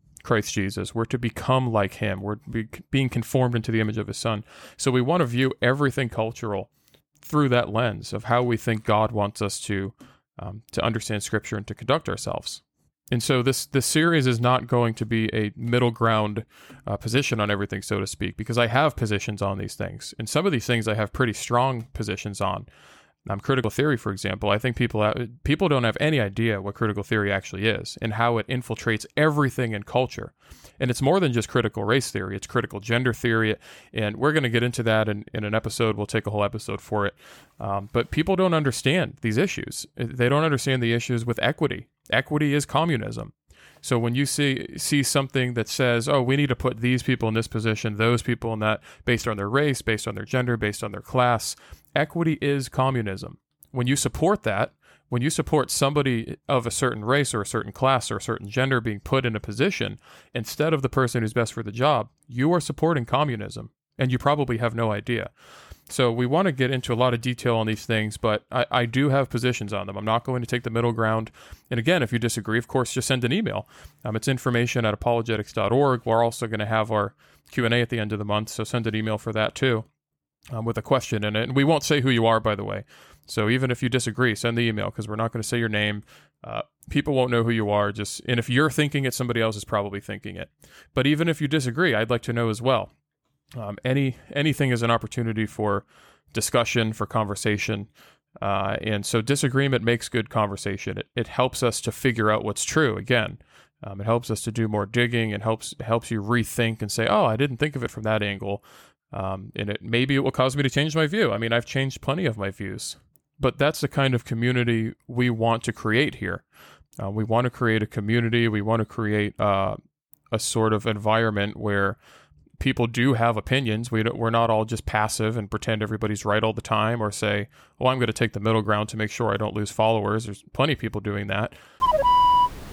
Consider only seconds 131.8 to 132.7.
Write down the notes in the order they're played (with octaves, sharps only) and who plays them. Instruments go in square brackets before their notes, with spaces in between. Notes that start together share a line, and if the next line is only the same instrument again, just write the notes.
[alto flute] C6
B5
D#5
C#5
B5